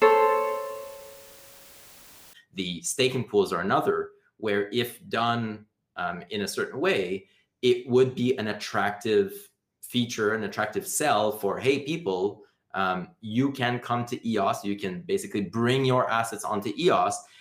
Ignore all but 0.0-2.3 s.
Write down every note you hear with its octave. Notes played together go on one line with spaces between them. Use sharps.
A4 C5 C#5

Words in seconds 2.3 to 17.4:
The staking pools are another where if done um, in a certain way it would be an attractive feature an attractive sell for hey people um, you can come to eos you can basically bring your assets onto eos